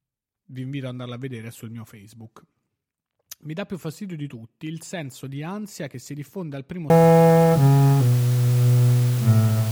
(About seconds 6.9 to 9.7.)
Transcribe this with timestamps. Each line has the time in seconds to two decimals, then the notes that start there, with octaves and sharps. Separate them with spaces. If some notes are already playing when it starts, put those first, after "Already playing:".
Already playing: E3
7.59 C#3
8.00 B2
9.22 A2